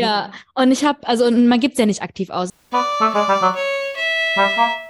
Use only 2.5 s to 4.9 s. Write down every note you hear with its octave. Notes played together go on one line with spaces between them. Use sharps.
B3 D5
A3
G#3 D5
G3
F#3
C#5
E5
G3
A#3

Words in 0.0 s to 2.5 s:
Ja, und ich habe, also man gibt es ja nicht aktiv aus,